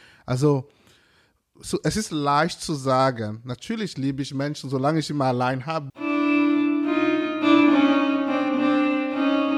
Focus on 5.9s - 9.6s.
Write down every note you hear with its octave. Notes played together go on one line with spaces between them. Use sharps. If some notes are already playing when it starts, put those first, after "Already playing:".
D4 E4
D#4 F4
D4 E4
C#4 D#4
C4 D4
C4 D4
C#4 D#4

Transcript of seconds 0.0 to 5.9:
Also, so, es ist leicht zu sagen, natürlich liebe ich Menschen, solange ich immer allein hab,